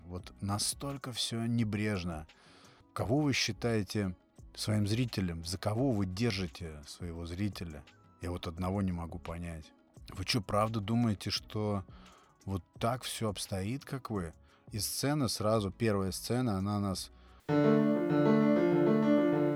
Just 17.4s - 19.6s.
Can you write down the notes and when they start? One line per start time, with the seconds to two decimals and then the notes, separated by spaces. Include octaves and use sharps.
17.49 D3
17.64 A3
17.79 D4
17.95 F3
18.10 D3
18.25 A3
18.41 D4
18.56 F3
18.72 D3
18.86 A3
19.02 D4
19.17 F3
19.32 D3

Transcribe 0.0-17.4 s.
Вот настолько все небрежно. Кого вы считаете своим зрителем? За кого вы держите своего зрителя? Я вот одного не могу понять. Вы что, правда думаете, что вот так все обстоит, как вы? И сцена сразу, первая сцена, она нас